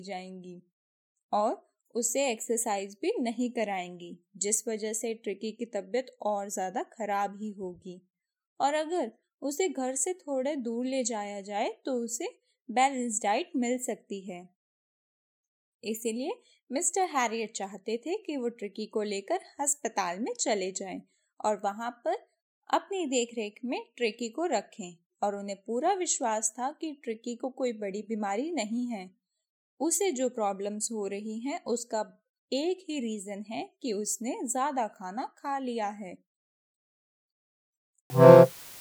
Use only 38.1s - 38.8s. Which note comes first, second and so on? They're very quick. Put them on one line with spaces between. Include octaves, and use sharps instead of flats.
C3 E3 F3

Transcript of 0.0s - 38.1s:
जाएँगी और उसे एक्सरसाइज भी नहीं कराएँगी, जिस वजह से ट्रिकी की तबीयत और ज़्यादा खराब ही होगी। और अगर उसे घर से थोड़े दूर ले जाया जाए तो उसे बैलेंस डाइट मिल सकती है। इसीलिए मिस्टर हैरियट चाहते थे कि वो ट्रिकी को लेकर अस्पताल में चले जाएँ और वहाँ पर अपनी देखरेख में ट्रिकी को रखें। और उन्हें पूरा विश्वास था कि ट्रिकी को कोई बड़ी बीमारी नहीं है। उसे जो प्रॉब्लम्स हो रही हैं, उसका एक ही रीजन है कि उसने ज़्यादा खाना खा लिया है।